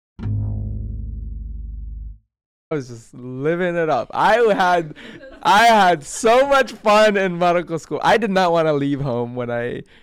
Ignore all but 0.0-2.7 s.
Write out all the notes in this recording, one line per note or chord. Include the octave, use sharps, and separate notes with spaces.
G#1 D2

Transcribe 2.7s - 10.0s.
was just living it up. I had I had so much fun in medical school. I did not want to leave home when I